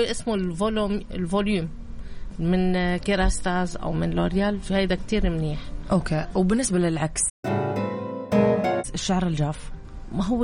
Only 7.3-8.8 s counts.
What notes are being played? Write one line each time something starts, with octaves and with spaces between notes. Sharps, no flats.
A2 C#3 G3 E4 F#4
C4 B4
D2 B2 F#3 G#3 A#4 D#5
F4 C#5 F#5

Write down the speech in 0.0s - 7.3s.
اسمه ال volume ال volume من كيراستاز أو من لوريال هيدا كتير منيح. okay. وبالنسبة للعكس